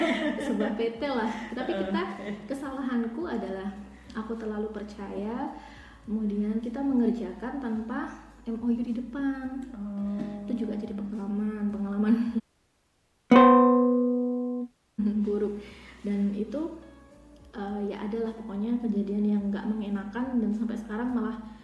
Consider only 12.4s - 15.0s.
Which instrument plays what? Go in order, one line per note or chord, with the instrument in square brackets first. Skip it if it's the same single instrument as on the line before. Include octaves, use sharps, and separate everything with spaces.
[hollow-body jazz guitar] B3 C5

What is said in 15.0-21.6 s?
buruk dan itu uh, ya adalah pokoknya kejadian yang nggak mengenakan dan sampai sekarang malah